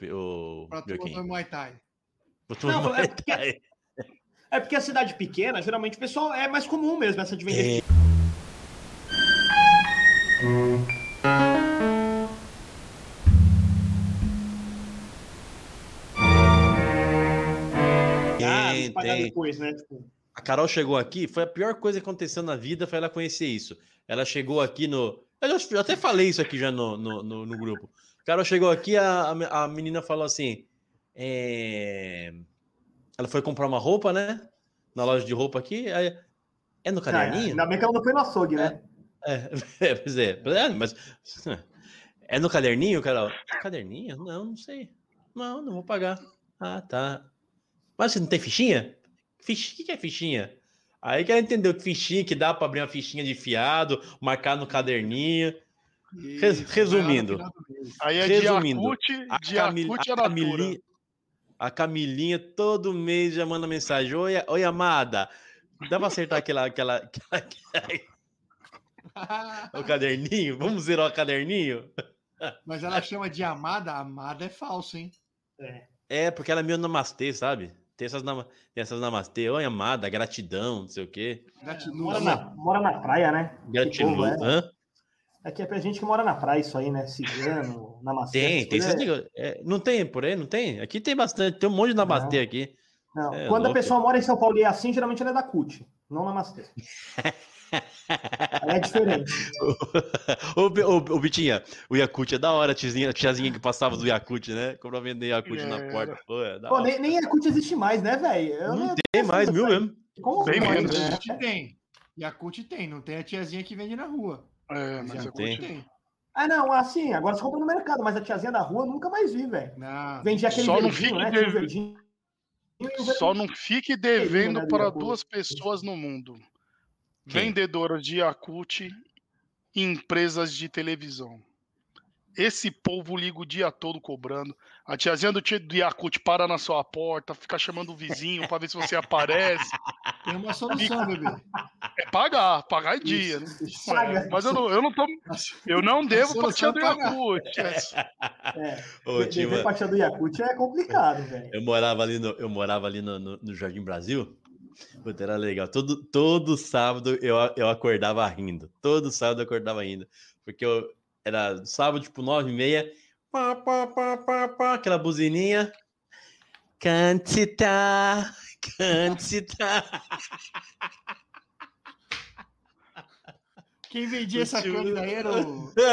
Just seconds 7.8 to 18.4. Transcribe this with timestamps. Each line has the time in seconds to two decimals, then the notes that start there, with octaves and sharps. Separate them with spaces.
7.89 E2
9.10 G6
9.52 G#5
9.88 A#6
10.43 B2
10.89 D7
11.24 C#3
11.39 C#4
11.54 D#4
11.80 A3
13.26 E2 G2
14.22 G#3
16.18 E2 A2 F#3 A#4 D6
16.70 D#2 D#3
17.72 D3 B3 E4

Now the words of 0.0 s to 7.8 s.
o Pra tu botar Muay Thai. Não, é porque, é porque a cidade pequena, geralmente o pessoal é mais comum mesmo, essa de vender